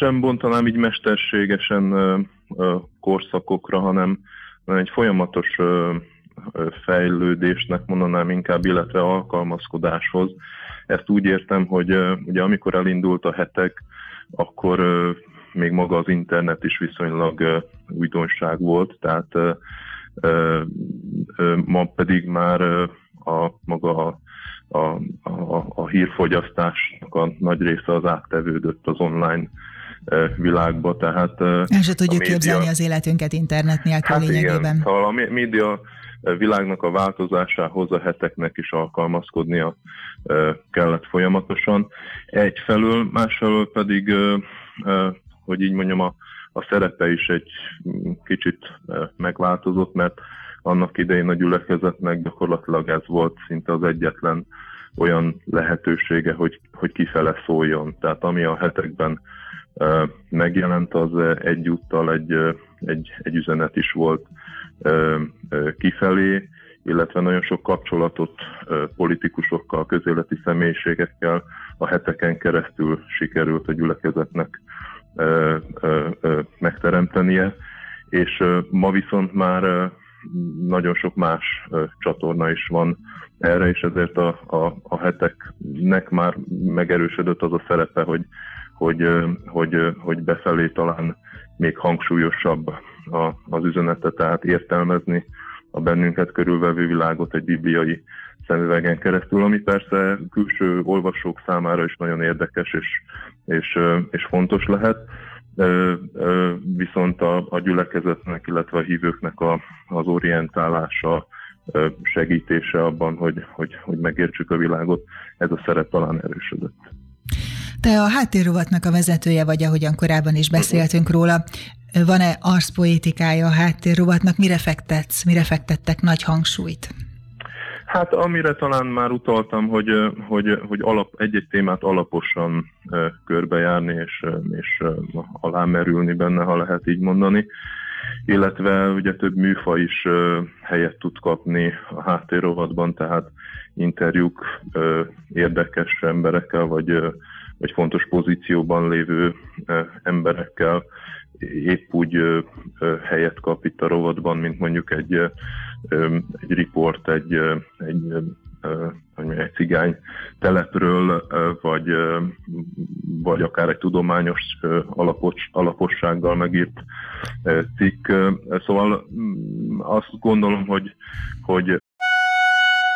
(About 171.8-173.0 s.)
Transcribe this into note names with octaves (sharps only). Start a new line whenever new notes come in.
F#5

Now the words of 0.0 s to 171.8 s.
sem bontanám így mesterségesen korszakokra, hanem egy folyamatos fejlődésnek mondanám inkább, illetve alkalmazkodáshoz. Ezt úgy értem, hogy ugye amikor elindult a hetek, akkor még maga az internet is viszonylag újdonság volt, tehát ma pedig már a maga a, a, a, a hírfogyasztásnak a nagy része az áttevődött az online világba, tehát... El se tudjuk média... képzelni az életünket internet nélkül hát lényegében. Igen, szóval a média világnak a változásához a heteknek is alkalmazkodnia kellett folyamatosan. Egyfelől, másfelől pedig, hogy így mondjam, a, a szerepe is egy kicsit megváltozott, mert annak idején a gyülekezetnek gyakorlatilag ez volt szinte az egyetlen olyan lehetősége, hogy, hogy kifele szóljon. Tehát ami a hetekben megjelent, az egyúttal egy, egy, egy üzenet is volt kifelé, illetve nagyon sok kapcsolatot politikusokkal, közéleti személyiségekkel a heteken keresztül sikerült a gyülekezetnek megteremtenie, és ma viszont már nagyon sok más csatorna is van erre, és ezért a, a, a heteknek már megerősödött az a szerepe, hogy, hogy, hogy, hogy befelé talán még hangsúlyosabb a, az üzenetet, tehát értelmezni a bennünket körülvevő világot egy bibliai szemüvegen keresztül, ami persze külső olvasók számára is nagyon érdekes és, és, és fontos lehet, viszont a, a gyülekezetnek, illetve a hívőknek a, az orientálása, segítése abban, hogy, hogy, hogy megértsük a világot, ez a szerep talán erősödött. Te a háttérrovatnak a vezetője vagy, ahogyan korábban is beszéltünk róla. Van-e arszpoétikája a háttérrovatnak? Mire fektetsz? Mire fektettek nagy hangsúlyt? Hát amire talán már utaltam, hogy, hogy, hogy alap, egy-egy témát alaposan körbejárni és, és alámerülni benne, ha lehet így mondani. Illetve ugye több műfa is helyet tud kapni a háttérrovatban, tehát interjúk érdekes emberekkel, vagy, vagy fontos pozícióban lévő emberekkel. Épp úgy helyet kap itt a rovatban, mint mondjuk egy, egy riport, egy, egy, egy cigány telepről, vagy, vagy akár egy tudományos alapos, alapossággal megírt cikk. Szóval mm, azt gondolom, hogy, hogy,